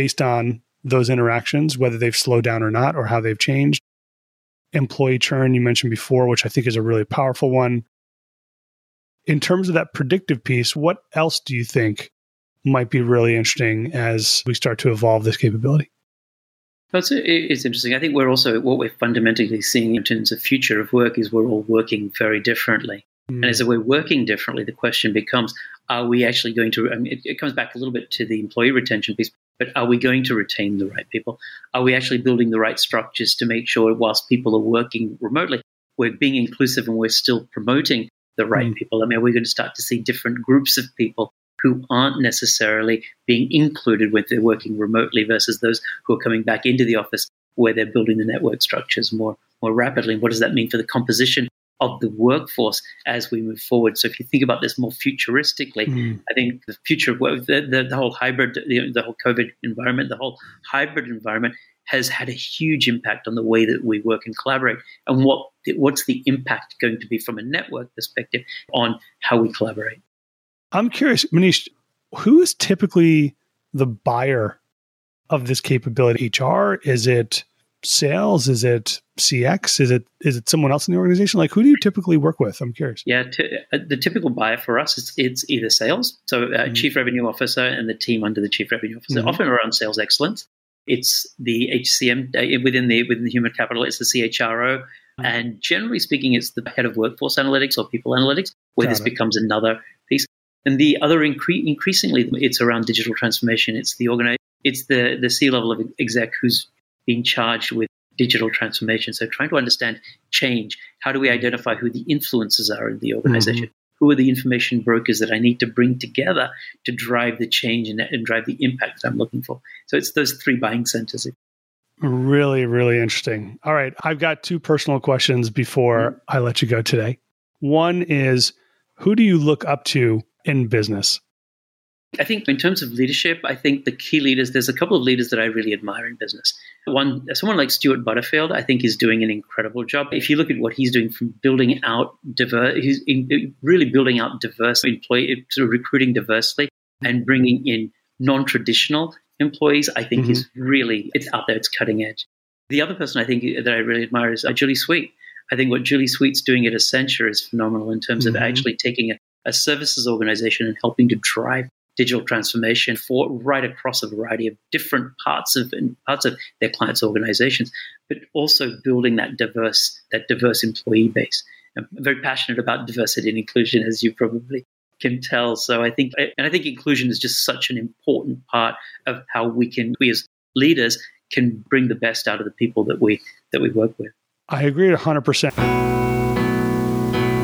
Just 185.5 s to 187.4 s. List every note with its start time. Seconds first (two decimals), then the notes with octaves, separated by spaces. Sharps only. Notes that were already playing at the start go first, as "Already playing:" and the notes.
185.58 B1 A2 F#3 B3
186.36 B1 A2 F#3 B3
187.13 B1 A2 F#3 B3